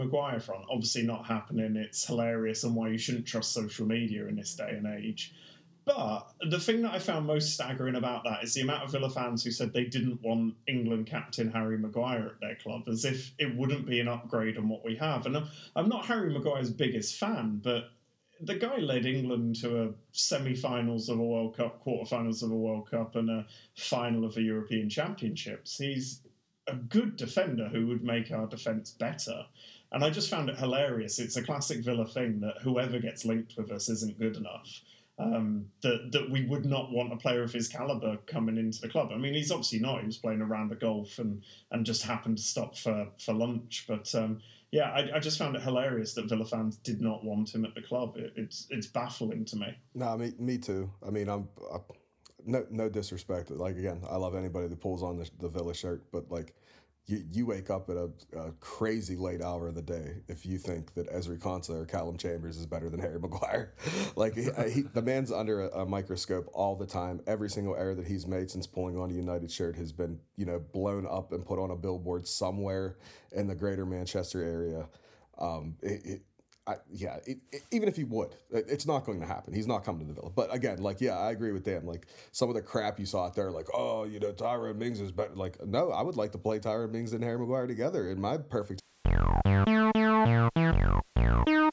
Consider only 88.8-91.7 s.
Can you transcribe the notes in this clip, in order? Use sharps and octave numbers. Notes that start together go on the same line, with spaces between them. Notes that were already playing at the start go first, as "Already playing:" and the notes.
F1
G2
A3
A3
A#2
E3
F#1
A#1
D#4